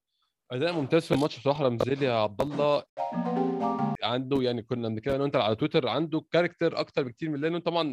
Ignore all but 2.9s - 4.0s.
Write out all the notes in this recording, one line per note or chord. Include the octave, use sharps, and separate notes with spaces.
C#5 D#5 F5 G5 A#5
F3 A#3 B3
B4 F#5 C6
C4 G4 G#4 G5
A3 D5 F5 G#5 A#5 D6
D3 G#3 A#3 G5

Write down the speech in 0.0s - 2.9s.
أداء ممتاز في الماتش بصراحة رامزديل يا عبد الله.